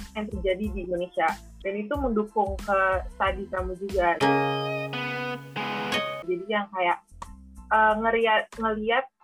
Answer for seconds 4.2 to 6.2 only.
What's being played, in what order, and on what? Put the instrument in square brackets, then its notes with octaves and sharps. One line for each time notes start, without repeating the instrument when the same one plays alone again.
[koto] C#3 A#3 [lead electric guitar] D#5
[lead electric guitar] B3
G#3 B3
[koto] C#5 D#5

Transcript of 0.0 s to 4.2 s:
terjadi di Indonesia. Dan itu mendukung ke studi kamu juga.